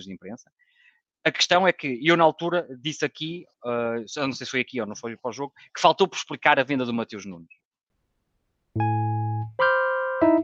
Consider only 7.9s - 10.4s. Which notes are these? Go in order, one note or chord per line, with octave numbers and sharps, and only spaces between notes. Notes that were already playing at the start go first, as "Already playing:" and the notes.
A2 G#5
C5 B5 C6 D6 F6 G6
D#4 E4 E5